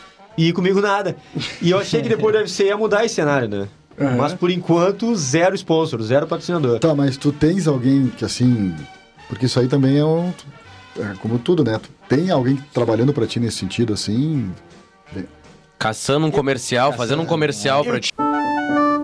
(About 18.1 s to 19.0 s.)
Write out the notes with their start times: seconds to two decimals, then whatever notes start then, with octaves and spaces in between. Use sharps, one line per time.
18.19 D4 A4
18.33 F#5
18.38 A5
18.44 D4
18.57 F#5
18.69 D4
18.76 D5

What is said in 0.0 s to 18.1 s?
E comigo nada. E eu achei que depois do UFC ia mudar esse cenário, né? Uhum. Mas por enquanto, zero sponsor, zero patrocinador. Tá, mas tu tens alguém que assim. Porque isso aí também é um. É como tudo, né? Tu tem alguém trabalhando pra ti nesse sentido, assim. Caçando um comercial, fazendo um comercial pra Eu ti.